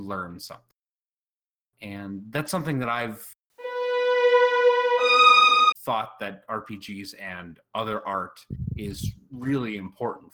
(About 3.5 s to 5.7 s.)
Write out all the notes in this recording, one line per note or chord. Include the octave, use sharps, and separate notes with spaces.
B4
D#6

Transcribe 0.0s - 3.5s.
learn something. And that's something that i've